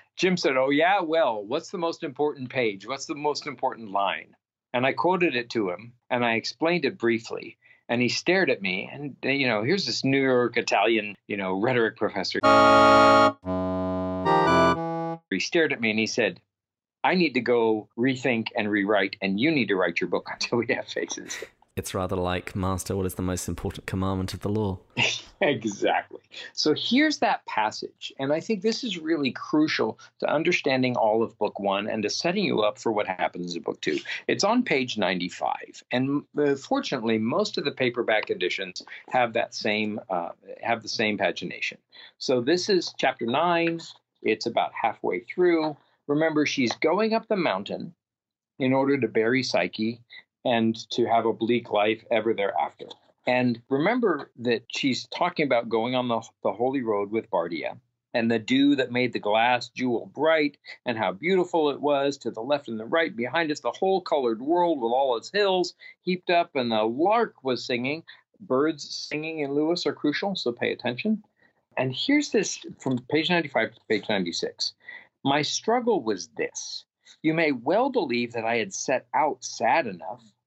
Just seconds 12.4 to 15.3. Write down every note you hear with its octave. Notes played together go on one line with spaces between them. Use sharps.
A2 C#4 D#5 C#6 F6
F#2
D#3 F3 G4 A#5
F2 C3 E4 D6 F#6
E3